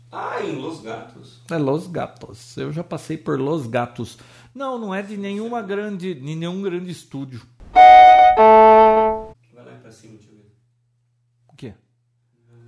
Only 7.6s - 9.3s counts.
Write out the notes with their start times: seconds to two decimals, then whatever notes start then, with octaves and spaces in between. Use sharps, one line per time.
7.76 D#5 F#5
8.38 A3